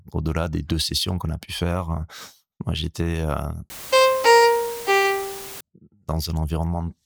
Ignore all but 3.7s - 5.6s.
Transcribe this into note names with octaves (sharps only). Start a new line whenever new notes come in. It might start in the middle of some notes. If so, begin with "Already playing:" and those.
C5
A#4
G4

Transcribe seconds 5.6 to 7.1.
dans un environnement